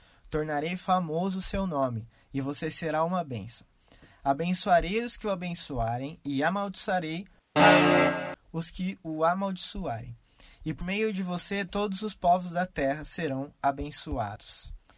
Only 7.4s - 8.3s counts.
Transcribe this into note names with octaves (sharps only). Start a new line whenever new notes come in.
F2 D3